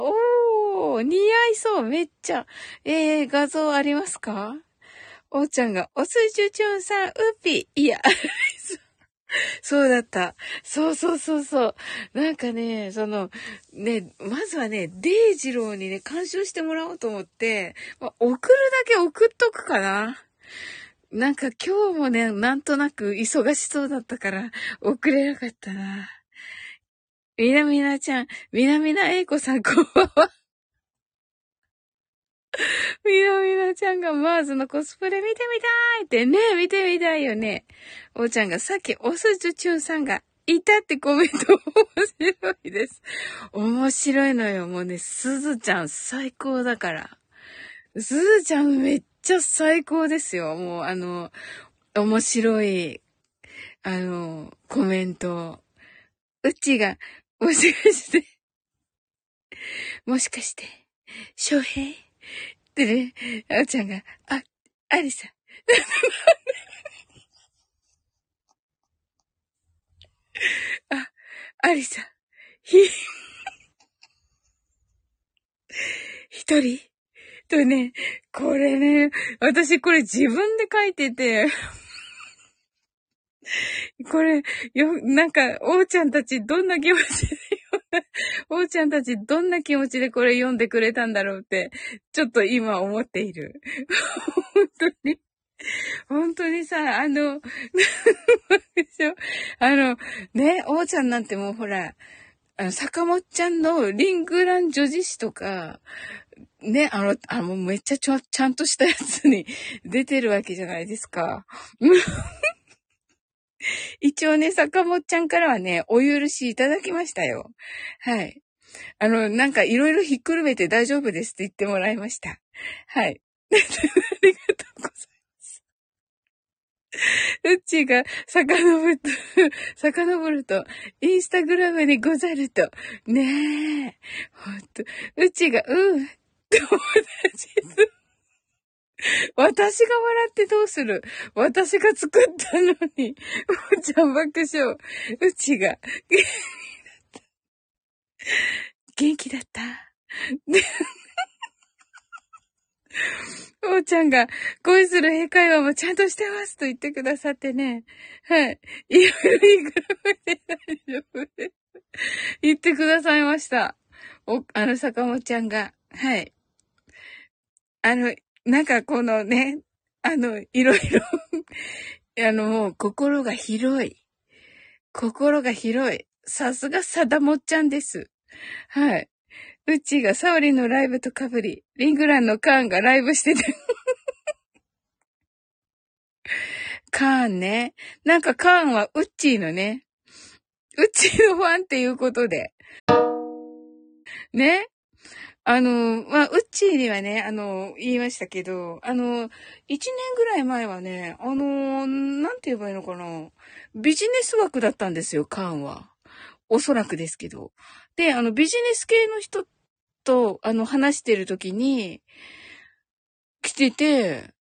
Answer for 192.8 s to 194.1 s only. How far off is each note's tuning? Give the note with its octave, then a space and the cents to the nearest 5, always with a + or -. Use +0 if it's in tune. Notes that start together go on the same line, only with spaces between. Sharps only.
B3 -40 D#4 +0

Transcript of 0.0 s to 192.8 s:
おー、似合いそう、めっちゃ。えー、画像ありますか？おーちゃんが、おすじゅちゅんさん、うっぴ、いや、そうだった。そうそうそうそう。なんかね、その、ね、まずはね、デイジローにね、監修してもらおうと思って、ま、送るだけ送っとくかな。なんか今日もね、なんとなく忙しそうだったから、送れなかったな。みなみなちゃん、みなみなえいこさん、こんばんは。みなみなちゃんがマーズのコスプレ見てみたいってね、見てみたいよね。おーちゃんがさっきおすじゅちゅんさんがいたってコメント面白いです。面白いのよ。もうね、すずちゃん最高だから。すずちゃんめっちゃ最高ですよ。もうあの、面白い、あの、コメント。うちが、もしかして、もしかして、翔平？でね、あおちゃんが、あ、ありさ。あ、ありさ。ひ、一人とね、これね、私これ自分で書いてて、これ、よ、なんか、おうちゃんたちどんな気持ちでおーちゃんたちどんな気持ちでこれ読んでくれたんだろうって、ちょっと今思っている。本当に。本当にさ、あの、あの、ね、おーちゃんなんてもうほら、あの、坂本ちゃんのリングラン女子誌とか、ね、あの、あの、めっちゃちょ、ちゃんとしたやつに出てるわけじゃないですか。一応ね、坂本ちゃんからはね、お許しいただきましたよ。はい。あの、なんかいろいろひっくるめて大丈夫ですって言ってもらいました。はい。ありがとうございます。うっちーが遡ると、遡ると、インスタグラムにござると、ねえ、ほんと、うっちーが、うん、友達と、私が笑ってどうする？私が作ったのに、おちゃん爆笑。うちが、元気だった。で、おーちゃんが恋する英会話もちゃんとしてますと言ってくださってね。はい。いろいろいくらで大丈夫です。言ってくださいました。お、あの、坂本ちゃんが。はい。あの、なんかこのね、あの、いろいろあの、もう心が広い。心が広い。さすがサダモちゃんです。はい。うちがサオリのライブとかぶり、リングランのカーンがライブしててカーンね。なんかカーンはウッチーのね、ウッチーのファンっていうことで、